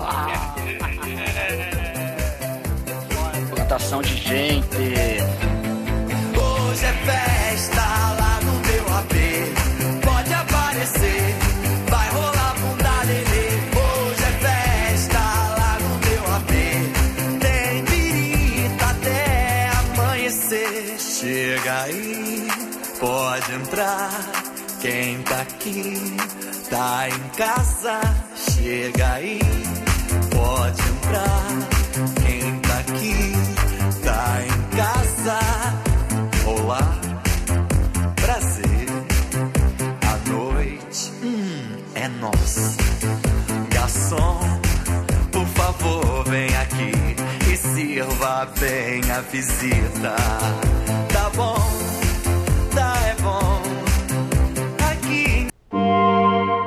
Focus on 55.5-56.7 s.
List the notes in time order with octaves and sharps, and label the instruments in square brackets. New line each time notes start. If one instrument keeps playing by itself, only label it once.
[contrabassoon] G2 [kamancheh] A#3 [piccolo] C6